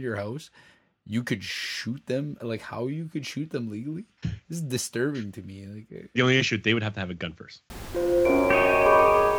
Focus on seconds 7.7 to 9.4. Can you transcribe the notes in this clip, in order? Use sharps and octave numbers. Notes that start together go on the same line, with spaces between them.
F4 C5
F#2 C#4 D7
G4 C#5 D#5
G#4 B5 D6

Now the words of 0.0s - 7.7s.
your house, you could shoot them? Like, how you could shoot them legally? This is disturbing to me. Like, uh, The only issue they would have to have a gun first.